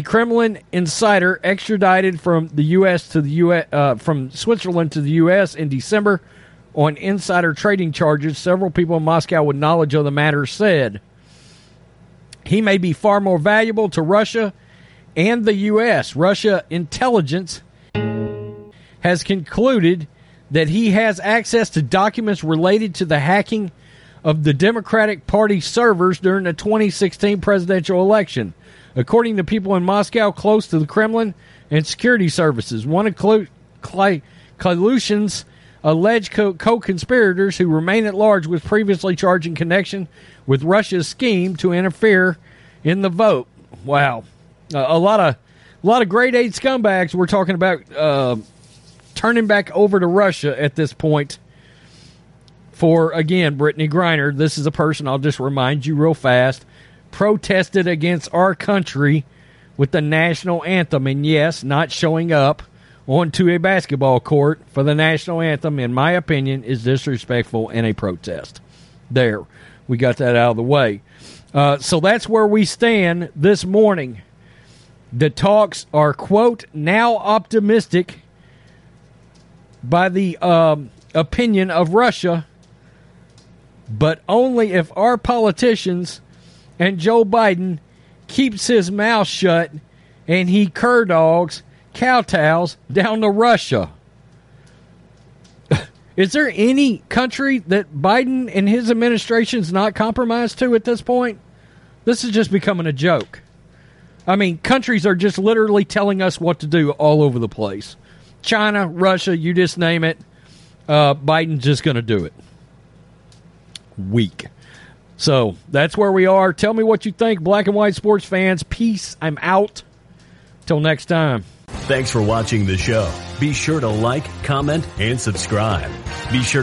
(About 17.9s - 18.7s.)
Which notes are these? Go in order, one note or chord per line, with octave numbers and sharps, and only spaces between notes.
A2 G#3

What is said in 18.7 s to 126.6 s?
has concluded that he has access to documents related to the hacking of the Democratic Party servers during the 2016 presidential election according to people in Moscow close to the Kremlin and security services. One of Kolushin's alleged co conspirators who remain at large was previously charged in connection with Russia's scheme to interfere in the vote. wow, uh, a lot of a lot of grade eight scumbags. We're talking about uh, turning back over to Russia at this point. For again, Brittney Griner. This is a person I'll just remind you real fast. Protested against our country with the national anthem, and yes, not showing up onto a basketball court for the national anthem, in my opinion, is disrespectful and a protest. There, we got that out of the way. Uh, so that's where we stand this morning. The talks are, quote, now optimistic by the um, opinion of Russia, but only if our politicians and Joe Biden keeps his mouth shut and he cur dogs, kowtows down to Russia. Is there any country that Biden and his administration's not compromised to at this point? This is just becoming a joke. I mean, countries are just literally telling us what to do all over the place. China, Russia, you just name it. Uh, Biden's just going to do it. Weak. So that's where we are. Tell me what you think, black and white sports fans. Peace. I'm out. Till next time. Thanks for watching the show. Be sure to like, comment, and subscribe. Be sure